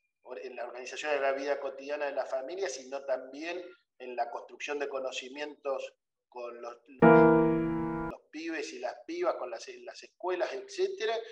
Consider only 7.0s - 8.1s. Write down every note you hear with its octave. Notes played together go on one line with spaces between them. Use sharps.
E3 A#3 E4 A#4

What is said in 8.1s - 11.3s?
pibes y las pibas, con las, las escuelas, etc.